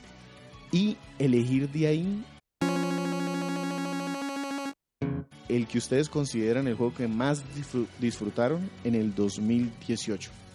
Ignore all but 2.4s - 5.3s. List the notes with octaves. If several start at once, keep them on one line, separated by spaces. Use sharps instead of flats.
F3 C#4
F1 E2 C#3